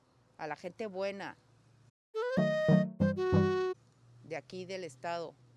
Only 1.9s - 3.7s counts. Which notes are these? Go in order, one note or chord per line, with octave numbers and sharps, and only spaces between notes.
A4
B4
C5
D#3 F#3 A3 D#5
D#3 F#3 A3
G2 E3 G3 C5
F#4
G2 E3 G3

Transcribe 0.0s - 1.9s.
a la gente buena